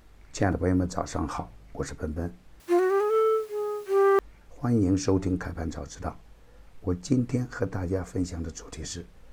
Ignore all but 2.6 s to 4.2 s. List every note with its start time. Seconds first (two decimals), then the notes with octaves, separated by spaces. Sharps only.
2.69 F4
2.79 F#4
2.90 G4
3.00 G#4
3.10 A4
3.49 G#4
3.87 G4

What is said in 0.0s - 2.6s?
亲爱的朋友们，早上好，我是奔奔，